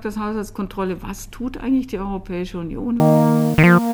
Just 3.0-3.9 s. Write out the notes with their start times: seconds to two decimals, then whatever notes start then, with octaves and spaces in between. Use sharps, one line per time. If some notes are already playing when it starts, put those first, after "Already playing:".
Already playing: D#3 A#3
3.58 D#3
3.63 F3 A#3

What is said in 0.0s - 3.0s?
das Haushaltskontrolle, was tut eigentlich die Europäische Union,